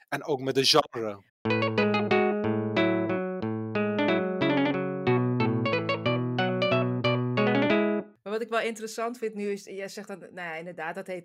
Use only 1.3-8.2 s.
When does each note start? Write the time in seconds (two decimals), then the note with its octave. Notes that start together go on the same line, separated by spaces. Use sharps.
1.45 A2
1.50 B4
1.62 C#5
1.78 G#3 B4
1.94 G#4
2.11 G#3 F#4
2.44 A2
2.77 F#3 E4
3.09 F#3
3.42 A2
3.75 G#3
3.99 D4
4.08 F#3 E4
4.41 C#3 E4
4.50 D4
4.57 C#4
4.65 D4
4.74 F#3
5.07 B2 F#4
5.40 A2 A4
5.65 C#5
5.72 E3 B4
5.89 C#5
6.06 B2 D5
6.39 F#3 F#5
6.62 D5
6.71 B2 E5
7.04 B2 D5
7.37 G#3 C#5
7.47 B3
7.55 C#4
7.62 D4
7.70 G#3 E4